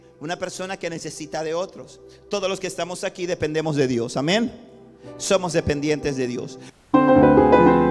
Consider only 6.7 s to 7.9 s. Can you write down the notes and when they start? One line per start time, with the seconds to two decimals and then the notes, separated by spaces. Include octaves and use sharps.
6.93 D3 C4 C5
7.08 C4 C5
7.16 D2
7.23 B4
7.37 D2 G#4
7.52 B4
7.58 F3
7.66 C4 C5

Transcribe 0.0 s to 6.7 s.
una persona que necesita de otros. Todos los que estamos aquí dependemos de Dios. Amén. Somos dependientes de Dios.